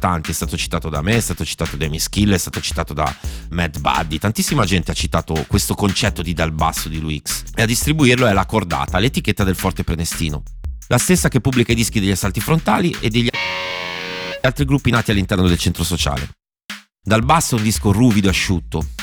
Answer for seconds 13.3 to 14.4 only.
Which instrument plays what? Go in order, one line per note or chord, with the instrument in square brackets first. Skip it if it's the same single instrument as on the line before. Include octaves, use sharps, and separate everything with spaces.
[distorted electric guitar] A#4 C#5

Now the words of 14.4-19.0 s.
altri gruppi nati all'interno del centro sociale. Dal basso è un disco ruvido e asciutto,